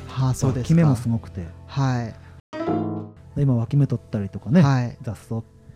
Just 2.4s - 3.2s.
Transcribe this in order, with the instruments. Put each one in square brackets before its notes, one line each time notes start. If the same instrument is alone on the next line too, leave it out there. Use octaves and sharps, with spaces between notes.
[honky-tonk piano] D#4
E4
[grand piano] G#2 E3 A3 [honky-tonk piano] F4